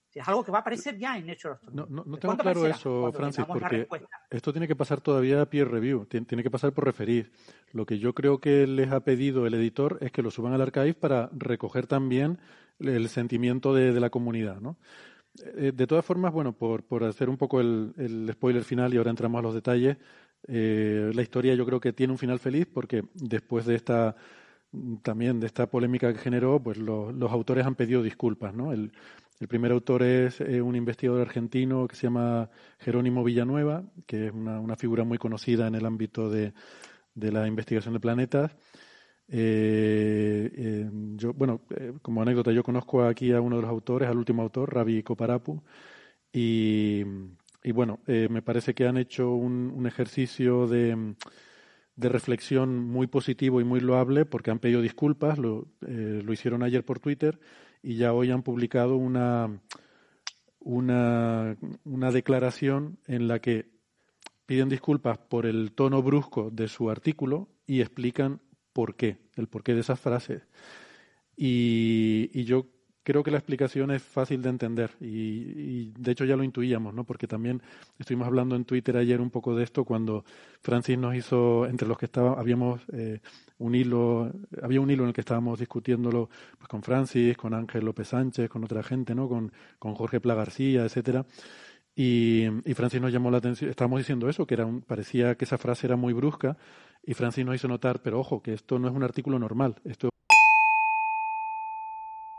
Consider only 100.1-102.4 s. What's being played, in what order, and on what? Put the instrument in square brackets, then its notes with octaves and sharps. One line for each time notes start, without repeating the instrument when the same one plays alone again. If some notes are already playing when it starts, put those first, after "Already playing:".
[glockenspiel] A5 D#7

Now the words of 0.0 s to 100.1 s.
Es algo que va a aparecer ya en Nature Astronomy. No, no, tengo claro eso, Francis, porque esto tiene que pasar todavía a peer review, tiene, que pasar por referir. Lo que yo creo que les ha pedido el editor es que lo suban al archive para recoger también el sentimiento de, la comunidad, ¿no? Eh, de todas formas, bueno, por, por hacer un poco el, el spoiler final y ahora entramos a los detalles, eh, la historia yo creo que tiene un final feliz porque después de esta también de esta polémica que generó, pues los autores han pedido disculpas, ¿no? El, El primer autor es eh, un investigador argentino que se llama Jerónimo Villanueva, que es una, figura muy conocida en el ámbito de, la investigación de planetas. Eh, eh, yo, bueno, como anécdota, yo conozco aquí a uno de los autores, al último autor, Ravi Koparapu, y, bueno, me parece que han hecho un, ejercicio de, reflexión muy positivo y muy loable porque han pedido disculpas, lo hicieron ayer por Twitter y ya hoy han publicado una, una, una declaración en la que piden disculpas por el tono brusco de su artículo y explican por qué, el porqué de esas frases. Y, y yo creo que la explicación es fácil de entender y, y, de hecho ya lo intuíamos, ¿no? Porque también estuvimos hablando en Twitter ayer un poco de esto cuando Francis nos hizo, entre los que estaba, habíamos eh, un hilo, había un hilo en el que estábamos discutiéndolo pues, con Francis, con Ángel López Sánchez, con otra gente, ¿no? Con, con Jorge Pla García, etcétera. Y, y, Francis nos llamó la atención, estábamos diciendo eso, que era un, parecía que esa frase era muy brusca, y Francis nos hizo notar, pero ojo, que esto no es un artículo normal, esto